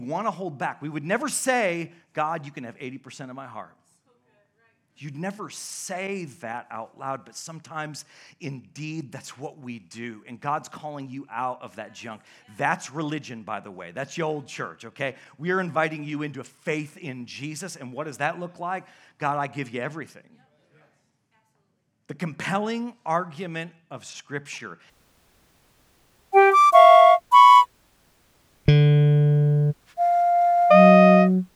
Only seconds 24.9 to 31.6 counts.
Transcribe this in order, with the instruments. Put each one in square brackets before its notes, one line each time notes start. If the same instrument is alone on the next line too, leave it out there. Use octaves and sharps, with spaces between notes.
[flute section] G4 G5
D6
E5 F5 C#6
B5 C#6
[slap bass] D3
[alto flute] F5
[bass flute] F#3 [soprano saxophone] D#5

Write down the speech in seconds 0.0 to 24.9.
want to hold back. We would never say, God, you can have 80% of my heart. You'd never say that out loud, but sometimes indeed that's what we do. And God's calling you out of that junk. That's religion, by the way. That's your old church, okay? We are inviting you into faith in Jesus. And what does that look like? God, I give you everything. The compelling argument of Scripture